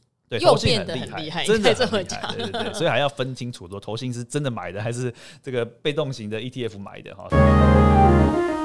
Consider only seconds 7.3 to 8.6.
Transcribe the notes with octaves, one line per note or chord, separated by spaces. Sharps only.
D#2 C#3 G#3 C#5
D#5
C5
G#4
G4
F4
D#4
F4
D#4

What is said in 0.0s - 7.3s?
对，又变得很厉害，真的这么讲，对对对，所以还要分清楚说，投信是真的买的，还是 这个被动型的 ETF 买的哈。